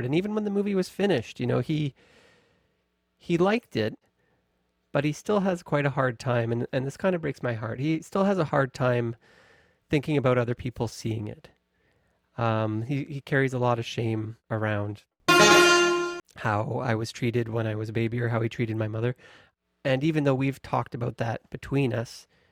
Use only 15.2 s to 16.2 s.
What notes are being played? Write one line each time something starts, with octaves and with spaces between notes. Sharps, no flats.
F4
G#3
F4